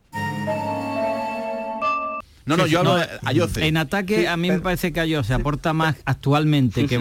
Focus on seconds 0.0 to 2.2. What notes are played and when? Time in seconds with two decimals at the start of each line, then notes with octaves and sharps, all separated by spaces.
0.14 G#2 D3 F3 A#5
0.47 A3 A#3 C#4 D#5 A5
0.96 E5
1.82 D#5 D6 E7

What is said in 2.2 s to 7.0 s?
No, no, Sí, yo sí, hablo no, de Ayoce. En ataque Sí, a mí me parece que Ayoce aporta más actualmente Sí, que sí,